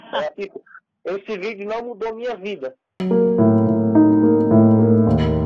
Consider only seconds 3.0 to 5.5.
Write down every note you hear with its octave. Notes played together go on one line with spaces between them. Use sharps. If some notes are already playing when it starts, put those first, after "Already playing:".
Already playing: F#3
A#3
A2
A2
D#4
A#3
A2
A#3
D#2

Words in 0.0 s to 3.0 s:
É, tipo, esse vídeo não mudou minha vida,